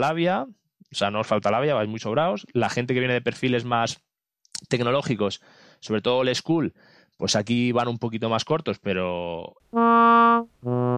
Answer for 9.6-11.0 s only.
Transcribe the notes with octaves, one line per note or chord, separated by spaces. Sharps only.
A#3
B2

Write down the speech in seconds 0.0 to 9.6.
labia, o sea, no os falta labia, vais muy sobrados. La gente que viene de perfiles más tecnológicos, sobre todo el school, pues aquí van un poquito más cortos, pero